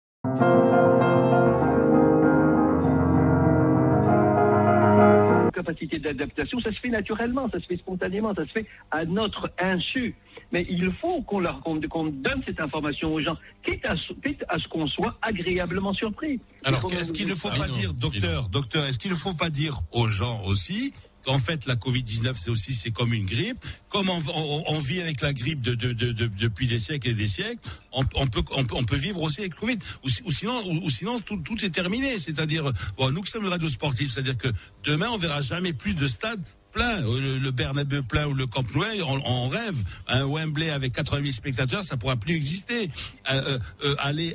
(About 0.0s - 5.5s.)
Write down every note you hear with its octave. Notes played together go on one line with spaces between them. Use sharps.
C3
F3 A#3 F4 C5
C3
F3 A#3 F4 C5
C3
F3 A#3 F4 C5
C3
F3 A#3 F4 C5
D#2
D#3 C4 G#4
D#2
D#3 C4 G#4
D#2
D#3 C4 G#4
D#2
D#3 C4 G#4
F2
C3 D#3
F2
C3 D#3
F2
C3 D#3
F2
C3 D#3
G#2
G#3 F4 G#4
G#2
G#3 F4 G#4
G#2
G#3 F4 G#4
G#2
G#3 F4 G#4
G#2
F3 A#3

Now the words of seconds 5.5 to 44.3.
capacités d'adaptation. Ça se fait naturellement, ça se fait spontanément, ça se fait à notre insu. Mais il faut qu'on leur qu'on, qu'on donne cette information aux gens, quitte à, quitte à ce qu'on soit agréablement surpris. Alors, est-ce qu'il ne faut pas dire, docteur, docteur, est-ce qu'il ne faut pas dire aux gens aussi en fait la Covid-19 c'est aussi c'est comme une grippe. Comme on, vit avec la grippe de, de, de, depuis des siècles et des siècles, on, on peut on, peut vivre aussi avec Covid. Ou, ou sinon ou, sinon tout, est terminé. C'est-à-dire bon nous qui sommes radio sportif, c'est-à-dire que demain on verra jamais plus de stades plein, le, Bernabeu plein ou le Camp Nou, on, on, rêve. Un Wembley avec 80 000 spectateurs, ça pourra plus exister. Euh, euh, euh aller